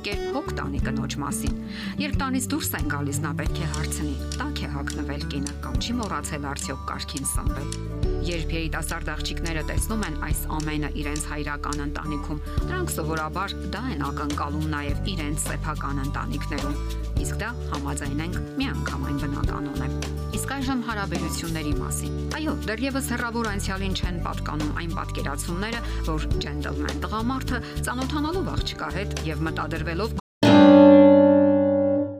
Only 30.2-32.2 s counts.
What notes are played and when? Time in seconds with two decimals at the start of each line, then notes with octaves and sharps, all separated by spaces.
30.43 G2 C#4 D4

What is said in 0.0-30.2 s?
կերպ հոգ տանի կնոջ մասին։ Երբ տանից դուրս են գալիս, նա պետք է հարցնի. «Տակ է հագնվել կինը կամ չի մոռացել արդյոք կարքին սնվել»։ Երբ երիտասարդ աղջիկները տեսնում են այս ամենը իրենց հայրական ընտանիքում, նրանք սովորաբար դա են ակնկալում նաև իրենց սեփական ընտանիքներում։ Իսկ դա համաձայնենք միանգամայն բնականon է։ Իսկ այժմ հարաբերությունների մասին։ Այո, դեռևս հեռավոր անցյալին չեն պատկանում այն պատկերացումները, որ ջենտլմեն տղամարդը ծանոթանալով աղջկա հետ եւ մտադրվելով